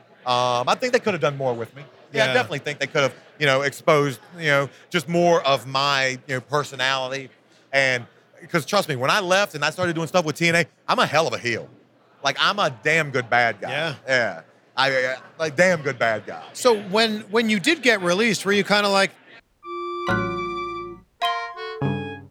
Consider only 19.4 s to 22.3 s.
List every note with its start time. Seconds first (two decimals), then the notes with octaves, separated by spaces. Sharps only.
19.65 F4 D6
20.07 A1 F#3 C6 F6 F#6 B6
21.22 A#4 F5 C6 G#6 D#7 G7
21.56 F#4 A4
21.82 G2 C#3 G#5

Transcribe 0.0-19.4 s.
Um, I think they could have done more with me. Yeah, Yeah. I definitely think they could have, you know, exposed, you know, just more of my, you know, personality. And because trust me, when I left and I started doing stuff with TNA, I'm a hell of a heel. Like I'm a damn good bad guy. Yeah. Yeah. I like damn good bad guy. So when when you did get released, were you kind of like,